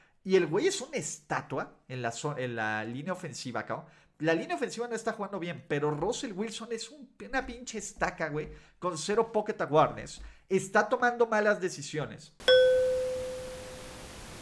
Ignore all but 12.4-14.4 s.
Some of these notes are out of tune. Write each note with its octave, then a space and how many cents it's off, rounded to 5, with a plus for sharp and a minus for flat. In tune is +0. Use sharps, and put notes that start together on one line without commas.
C5 -40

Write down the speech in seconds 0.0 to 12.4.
Y el güey es una estatua en la, en la línea ofensiva, cabrón. La línea ofensiva no está jugando bien, pero Russell Wilson es una pinche estaca, güey, con cero pocket awareness. Está tomando malas decisiones.